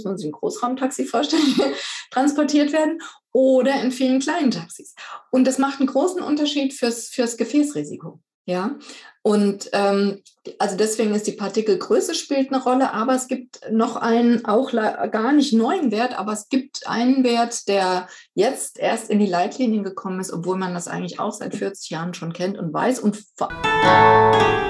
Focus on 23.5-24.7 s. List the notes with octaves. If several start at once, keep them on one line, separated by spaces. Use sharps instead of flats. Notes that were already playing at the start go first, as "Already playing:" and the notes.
Already playing: E3 B4
A4
A2 F#3 A3
G#4
G4